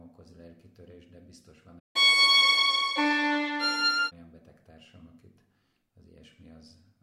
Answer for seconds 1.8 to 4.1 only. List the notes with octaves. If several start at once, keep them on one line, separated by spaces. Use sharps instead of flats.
C#6
D4
F6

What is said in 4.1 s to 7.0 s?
olyan betegtársam, akit az ilyesmi az,